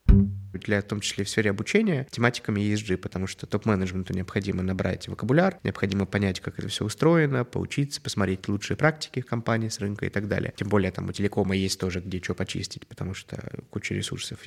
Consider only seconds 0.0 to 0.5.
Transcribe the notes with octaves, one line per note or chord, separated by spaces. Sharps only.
G2